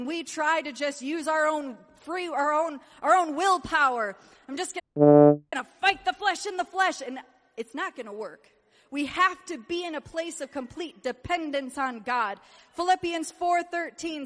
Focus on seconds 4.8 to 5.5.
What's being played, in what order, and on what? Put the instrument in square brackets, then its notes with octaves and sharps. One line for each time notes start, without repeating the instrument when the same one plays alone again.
[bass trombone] D3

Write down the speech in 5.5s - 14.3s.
to fight the flesh in the flesh and it's not to work. We have to be in a place of complete dependence on God. Philippians 4:13